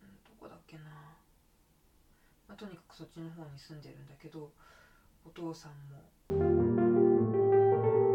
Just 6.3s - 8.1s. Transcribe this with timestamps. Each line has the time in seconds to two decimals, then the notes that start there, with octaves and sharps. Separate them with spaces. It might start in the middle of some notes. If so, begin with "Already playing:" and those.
Already playing: F2 D#3 G3 A#3 G4
6.41 F4
6.59 A#2 G3 A#3
6.78 F4
6.96 G4
7.15 A2 A3
7.34 G4
7.52 G4
7.72 A#2 A3 A#4
7.84 A4
7.94 G4